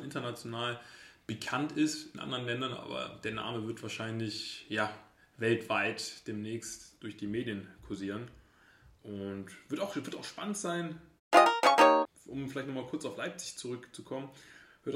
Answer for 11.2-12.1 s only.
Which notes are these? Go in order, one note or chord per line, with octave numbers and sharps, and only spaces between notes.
G#3 F4 G4 D#5
A#4
C#3 C#4 D#4 C#6
A#3 D#4 G4 C#5